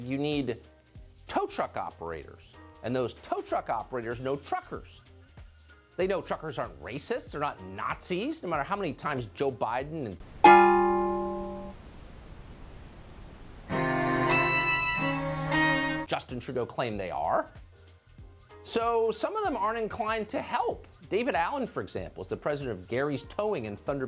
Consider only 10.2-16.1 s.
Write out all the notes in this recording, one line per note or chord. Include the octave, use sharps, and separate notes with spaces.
G3 F4 G#5
C3 D#3 F4
B5 E6
D#3 C#4
D#4